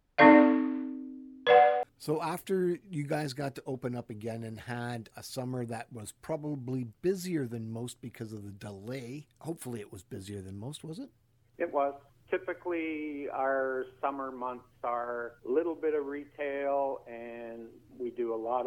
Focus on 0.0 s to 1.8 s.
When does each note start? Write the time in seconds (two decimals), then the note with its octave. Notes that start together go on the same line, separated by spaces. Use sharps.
0.18 C4 D#4 A4 D5 F5
1.47 B4 D5 F#5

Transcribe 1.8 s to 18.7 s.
So after you guys got to open up again and had a summer that was probably busier than most because of the delay, hopefully it was busier than most, was it? It was. Typically, our summer months are a little bit of retail, and we do a lot